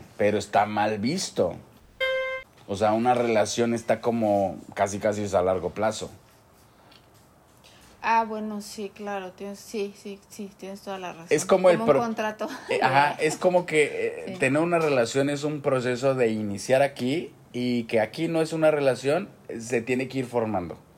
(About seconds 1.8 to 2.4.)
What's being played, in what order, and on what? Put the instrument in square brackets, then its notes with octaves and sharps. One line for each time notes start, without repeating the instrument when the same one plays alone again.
[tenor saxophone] C5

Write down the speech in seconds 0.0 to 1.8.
pero está mal visto.